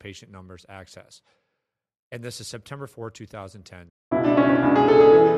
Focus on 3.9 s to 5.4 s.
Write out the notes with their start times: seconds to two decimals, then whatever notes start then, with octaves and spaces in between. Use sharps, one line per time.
4.11 C#2 B2 E4
4.24 D4
4.37 C#4
4.44 D4
4.49 C#4
4.62 C#2 B2 D4
4.76 G#4
4.88 A4
5.01 G#4
5.12 E3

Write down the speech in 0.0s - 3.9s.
Patient Numbers Access." And this is September 4, 2010.